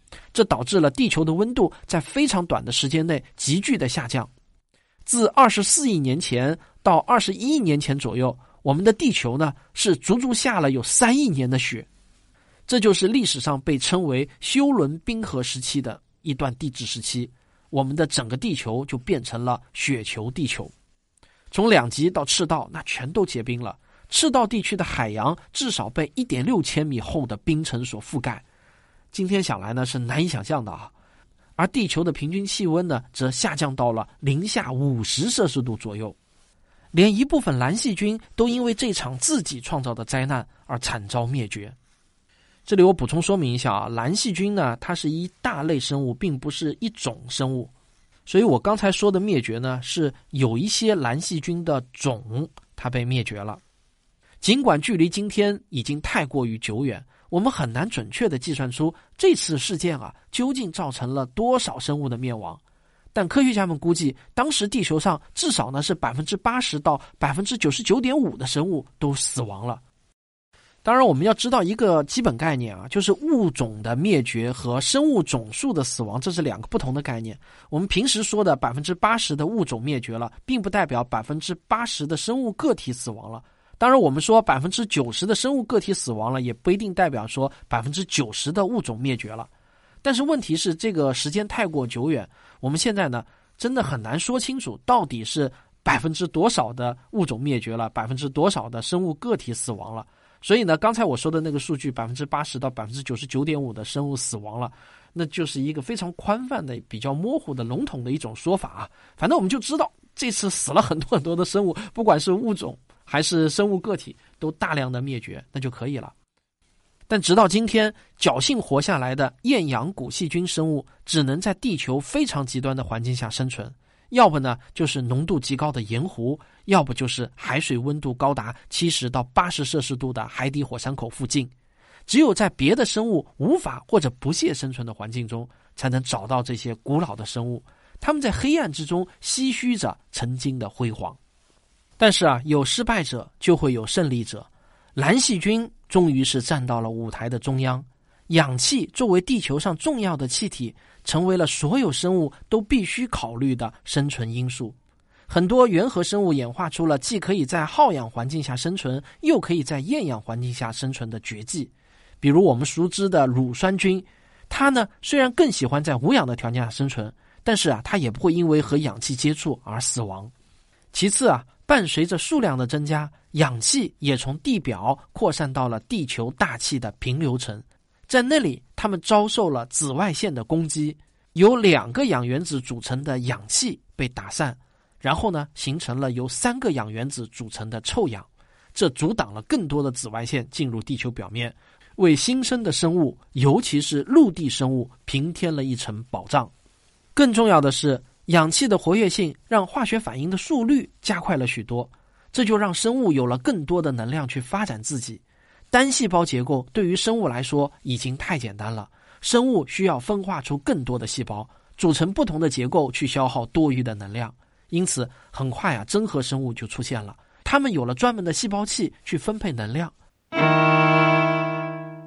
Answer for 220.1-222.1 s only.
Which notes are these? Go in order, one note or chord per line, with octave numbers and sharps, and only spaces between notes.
D#3 E4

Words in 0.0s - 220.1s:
这导致了地球的温度在非常短的时间内急剧的下降。自二十四亿年前到二十一亿年前左右，我们的地球呢是足足下了有三亿年的雪。这就是历史上被称为休伦冰河时期的一段地质时期。我们的整个地球就变成了雪球地球。从两极到赤道，那全都结冰了。赤道地区的海洋至少被一点六千米厚的冰层所覆盖。今天想来呢是难以想象的啊，而地球的平均气温呢则下降到了零下五十摄氏度左右，连一部分蓝细菌都因为这场自己创造的灾难而惨遭灭绝。这里我补充说明一下啊，蓝细菌呢它是一大类生物，并不是一种生物，所以我刚才说的灭绝呢是有一些蓝细菌的种它被灭绝了，尽管距离今天已经太过于久远。我们很难准确的计算出这次事件啊究竟造成了多少生物的灭亡，但科学家们估计，当时地球上至少呢是百分之八十到百分之九十九点五的生物都死亡了。当然，我们要知道一个基本概念啊，就是物种的灭绝和生物总数的死亡，这是两个不同的概念。我们平时说的百分之八十的物种灭绝了，并不代表百分之八十的生物个体死亡了。当然，我们说百分之九十的生物个体死亡了，也不一定代表说百分之九十的物种灭绝了。但是问题是，这个时间太过久远，我们现在呢，真的很难说清楚到底是百分之多少的物种灭绝了，百分之多少的生物个体死亡了。所以呢，刚才我说的那个数据，百分之八十到百分之九十九点五的生物死亡了，那就是一个非常宽泛的、比较模糊的、笼统的一种说法啊。反正我们就知道，这次死了很多很多的生物，不管是物种还是生物个体，都大量的灭绝，那就可以了。但直到今天，侥幸活下来的厌氧古细菌生物，只能在地球非常极端的环境下生存。要不呢，就是浓度极高的盐湖；要不就是海水温度高达七十到八十摄氏度的海底火山口附近。只有在别的生物无法或者不屑生存的环境中，才能找到这些古老的生物。他们在黑暗之中唏嘘着曾经的辉煌。但是啊，有失败者就会有胜利者。蓝细菌终于是站到了舞台的中央。氧气作为地球上重要的气体，成为了所有生物都必须考虑的生存因素。很多原核生物演化出了既可以在耗氧环境下生存，又可以在厌氧环境下生存的绝技。比如我们熟知的乳酸菌，它呢虽然更喜欢在无氧的条件下生存，但是啊，它也不会因为和氧气接触而死亡。其次啊，伴随着数量的增加，氧气也从地表扩散到了地球大气的平流层。在那里，它们遭受了紫外线的攻击，由两个氧原子组成的氧气被打散，然后呢，形成了由三个氧原子组成的臭氧，这阻挡了更多的紫外线进入地球表面，为新生的生物，尤其是陆地生物平添了一层保障。更重要的是，氧气的活跃性让化学反应的速率加快了许多，这就让生物有了更多的能量去发展自己。单细胞结构对于生物来说已经太简单了，生物需要分化出更多的细胞，组成不同的结构去消耗多余的能量。因此，很快啊，真核生物就出现了，它们有了专门的细胞器去分配能量；